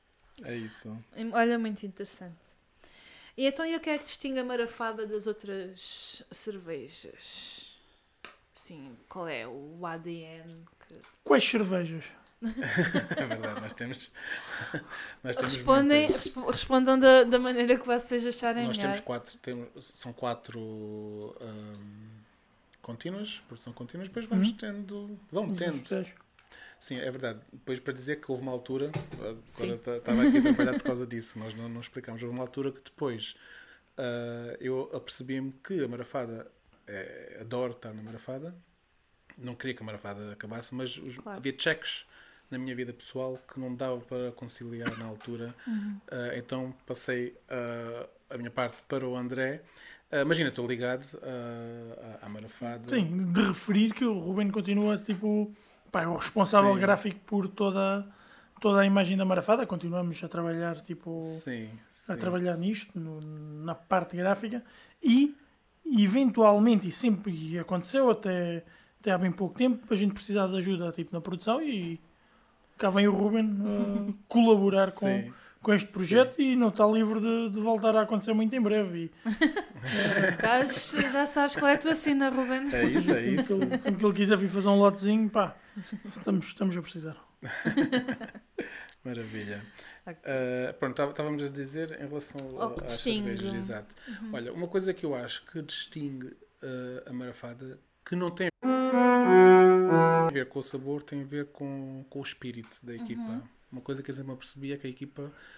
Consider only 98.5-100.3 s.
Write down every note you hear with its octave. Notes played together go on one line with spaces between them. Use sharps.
C4
B3
F#3
E3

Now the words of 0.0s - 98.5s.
É isso. Olha, muito interessante. E então, e o que é que distingue a marafada das outras cervejas? Sim, qual é o ADN que... Quais cervejas? É verdade, nós temos. Nós temos Respondem, muitas. respo- respondam da, da maneira que vocês acharem Nós melhor. temos quatro, temos, são quatro hum, contínuas, produção contínua, depois vamos Uhum. tendo, vão tendo. Sim, é verdade. Depois para dizer que houve uma altura, agora estava aqui atrapalhado por causa disso, nós não, não explicámos, houve uma altura que depois ah, eu apercebi-me que a marafada, eh, adoro estar na marafada, não queria que a marafada acabasse, mas os- Claro. havia cheques na minha vida pessoal que não dava para conciliar na altura, Uhum. ah, então passei ah, a minha parte para o André Ah, imagina, estou ligado à, à Marafada. Sim, de referir que o Ruben continua, tipo, pá, é o responsável Sim. gráfico por toda, toda a imagem da Marafada. Continuamos a trabalhar, tipo, Sim, a sim. trabalhar nisto, no- na parte gráfica. E, eventualmente, e sempre e aconteceu até, até há bem pouco tempo, a gente precisar de ajuda, tipo, na produção e cá vem o Ruben ah, colaborar com, Sim. com este projeto e não está livre de, de voltar a acontecer muito em breve. E, já sabes qual é a tua sina, Ruben. É isso, é sempre, isso. que ele, sempre que ele quiser vir fazer um lotezinho, pá, estamos, estamos a precisar. Maravilha. Ok. Ah, pronto, tá- estávamos a dizer em relação Ao que distingue. cervejas, exato. Uhum. Olha, uma coisa que eu acho que distingue ah, a marafada, que não tem a